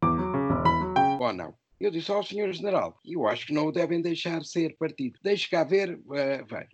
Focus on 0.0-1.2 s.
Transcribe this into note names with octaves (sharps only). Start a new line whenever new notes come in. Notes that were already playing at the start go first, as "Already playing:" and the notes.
E2 D6
F#3
C#3
E1
E2 B5
F#3
C#3 G5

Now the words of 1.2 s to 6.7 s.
ou não. Eu disse ao senhor general, eu acho que não o devem deixar ser partido. Deixe cá ver, uh, vai.